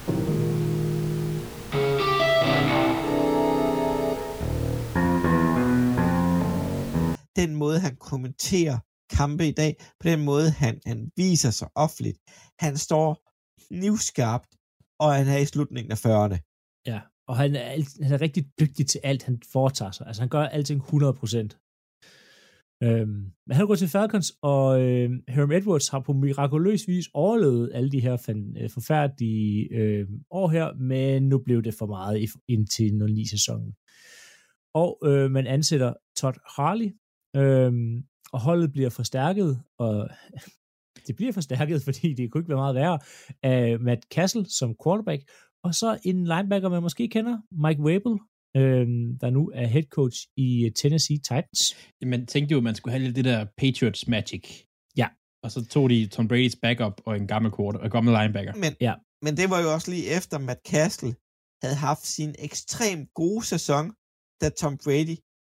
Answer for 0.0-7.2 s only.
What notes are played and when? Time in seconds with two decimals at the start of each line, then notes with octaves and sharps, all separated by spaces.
0.08 A2 C3 D#3 F#3
0.26 A#2 D#3 G#3 A#3
1.73 C#3
2.00 G4
2.20 E5
2.41 A#2 D3
2.67 C2
2.98 C3 E3 D4 G#4 A4 A#5
4.41 D#1
4.95 F2
5.24 E2
5.56 B2
5.97 F2
6.41 F#1
6.94 E2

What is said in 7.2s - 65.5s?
den måde, han kommenterer kampe i dag, på den måde, han, han viser sig offentligt. Han står knivskarpt, og han er i slutningen af 40'erne. Ja, og han er, alt- han er rigtig dygtig til alt, han foretager sig. Altså, han gør alting 100%. Øhm, men han er gået til Falcons, og øh, Herm Edwards har på mirakuløs vis overlevet alle de her fan, øh, forfærdelige øh, år her, men nu blev det for meget i, indtil 09-sæsonen. Og øh, man ansætter Todd Harley, øh, og holdet bliver forstærket, og det bliver forstærket, fordi det kunne ikke være meget værre, af Matt Castle som quarterback, og så en linebacker, man måske kender, Mike Wable, øh, der nu er head coach i Tennessee Titans. Man tænkte jo, at man skulle have lidt det der Patriots magic. Ja. Og så tog de Tom Brady's backup og en gammel quarter, og gammel linebacker. Men, Ja. men det var jo også lige efter, Matt Castle havde haft sin ekstremt gode sæson, da Tom Brady